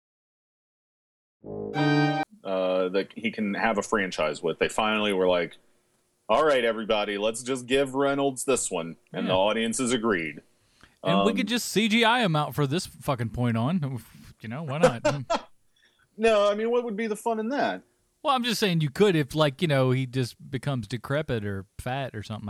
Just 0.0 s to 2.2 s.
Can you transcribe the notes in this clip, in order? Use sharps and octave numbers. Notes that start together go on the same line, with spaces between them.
G#1 G#2
D3 D#4 G5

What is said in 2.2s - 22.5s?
uh, that he can have a franchise with. They finally were like, "All right, everybody, let's just give Reynolds this one," and Yeah. the audiences agreed. And we Um, could just CGI him out for this fucking point on. You know, why not? No, I mean, what would be the fun in that? well, I'm just saying you could if, like, you know, he just becomes decrepit or fat or something.